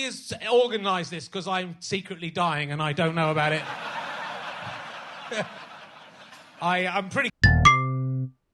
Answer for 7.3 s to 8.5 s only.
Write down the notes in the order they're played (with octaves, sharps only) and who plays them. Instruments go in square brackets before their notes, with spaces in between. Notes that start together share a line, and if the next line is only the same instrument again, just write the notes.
[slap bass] D#1 E2 [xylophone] A6
[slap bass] C3 [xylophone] D6 C7